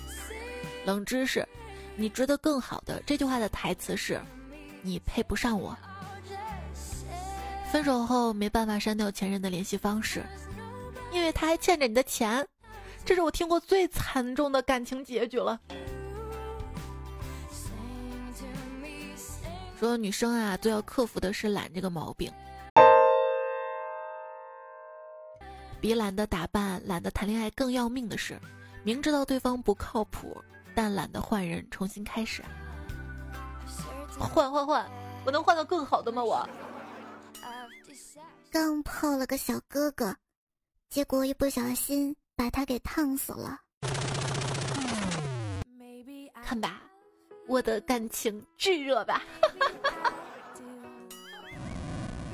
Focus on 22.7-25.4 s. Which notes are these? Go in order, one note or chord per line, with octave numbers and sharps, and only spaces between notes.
A#4 C5 D#5 A5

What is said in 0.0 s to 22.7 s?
冷知识，你值得更好的。这句话的台词是：你配不上我。分手后没办法删掉前任的联系方式，因为他还欠着你的钱。这是我听过最惨重的感情结局了。说女生啊，最要克服的是懒这个毛病，